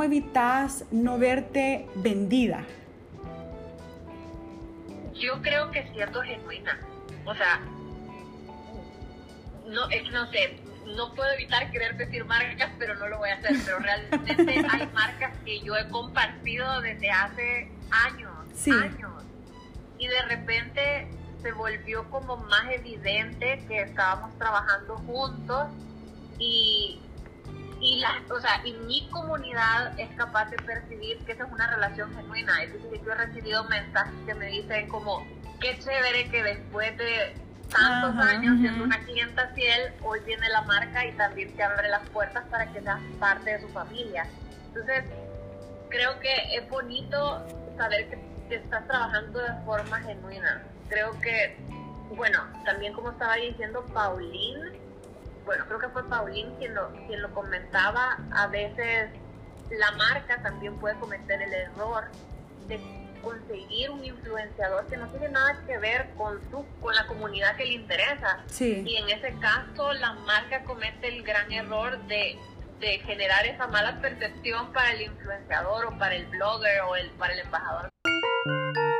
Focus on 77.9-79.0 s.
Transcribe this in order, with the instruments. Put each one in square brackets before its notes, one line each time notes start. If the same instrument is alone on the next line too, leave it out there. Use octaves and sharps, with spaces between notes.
[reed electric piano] E4 [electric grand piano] F6 C#7 [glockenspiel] F7
[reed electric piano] A#4 C5 B5
[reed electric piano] D3 F#6 [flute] C5
[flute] A#4 [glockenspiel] A5 A6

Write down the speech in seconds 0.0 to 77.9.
evitas no verte vendida? Yo creo que siendo genuina. O sea, no, es no sé, no puedo evitar querer decir marcas, pero no lo voy a hacer. Pero realmente hay marcas que yo he compartido desde hace años, años. Y de repente se volvió como más evidente que estábamos trabajando juntos y, y, la, o sea, y mi comunidad es capaz de percibir que esa es una relación genuina. Es decir, yo he recibido mensajes que me dicen como, qué chévere que después de tantos años siendo una clienta fiel, hoy viene la marca y también te abre las puertas para que seas parte de su familia. Entonces, creo que es bonito saber que, estás trabajando de forma genuina. Creo que, bueno, también como estaba diciendo Pauline, bueno, creo que fue Pauline quien lo, quien lo comentaba, a veces la marca también puede cometer el error de conseguir un influenciador que no tiene nada que ver con su, con la comunidad que le interesa. Y en ese caso la marca comete el gran error de, de generar esa mala percepción para el influenciador o para el blogger o el, para el embajador